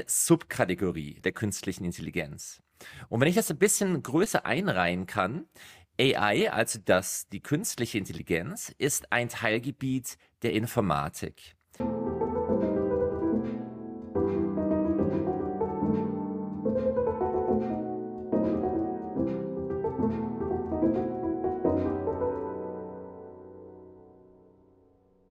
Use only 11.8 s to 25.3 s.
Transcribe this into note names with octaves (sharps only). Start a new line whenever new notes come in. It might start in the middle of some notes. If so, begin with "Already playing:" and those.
Already playing: E2 B2 A3 C4 A4
G4
A4
B4
A2 G3 C4 B4
D#4
G4
B4
B4
G4
E4
B2 A3 C4
G2 E3 G3 B3 G4
E4
D#4
D#4
E4
G2 D#3 F#3 C4 G4
E4
F#4
G4
A4
G2 D#3 A3
B2 A3 C4
C5
C5
B4
A4
F#4
F#4
B2 A3 C4 F#4
D#4
B2 F#3 A3 C4 D#4
E4
G4
F#4
E4
C3 E3 G3 C4
G4
G4
A4
E2 B2 A3
G4
F#4
D#4
B2 A3 C4 E4
F#4
E4
F#4
F#2 F#3 B3 D#4
G4
A4
B4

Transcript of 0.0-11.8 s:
Subkategorie der künstlichen Intelligenz. Und wenn ich das ein bisschen größer einreihen kann, AI, also das, die künstliche Intelligenz, ist ein Teilgebiet der Informatik,